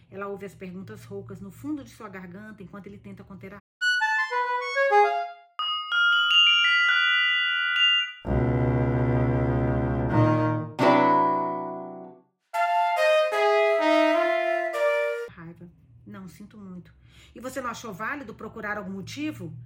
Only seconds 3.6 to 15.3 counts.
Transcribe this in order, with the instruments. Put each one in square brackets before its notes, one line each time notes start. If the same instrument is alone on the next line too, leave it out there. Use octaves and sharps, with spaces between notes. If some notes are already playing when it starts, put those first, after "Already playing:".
[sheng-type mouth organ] F#6
A5
C6
B4
B4
C#6
C#5
G#4
F5
[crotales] D#6
F6
F#7
F7
D7
B6
F#6
F7
[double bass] C#2 B2
A#2 D#3
[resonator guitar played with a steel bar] C3 F#3 D4 E4 F#4 B4
[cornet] F5 [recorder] A5
[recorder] C5 [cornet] D#5
[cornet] G#4 [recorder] E5
[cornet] D#4
F4
[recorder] A#4 [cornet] D5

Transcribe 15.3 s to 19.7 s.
raiva. Não, sinto muito. E você não achou válido procurar algum motivo?